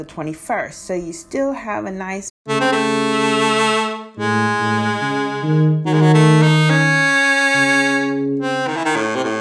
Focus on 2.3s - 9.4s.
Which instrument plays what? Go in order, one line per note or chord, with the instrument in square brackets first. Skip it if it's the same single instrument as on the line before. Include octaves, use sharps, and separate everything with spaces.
[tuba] C#3 [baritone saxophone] A3
[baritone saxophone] C4
A3
[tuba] A2 [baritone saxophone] G#3
[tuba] A2
C#3
D#3
[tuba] D#3 [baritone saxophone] F#3
[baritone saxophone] G#3
F#3
A3
D#4
C#4
[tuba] C#3
[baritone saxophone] C4
D#3
E3
D#3
A2
C3
A2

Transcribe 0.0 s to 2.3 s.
the 21st. So you still have a nice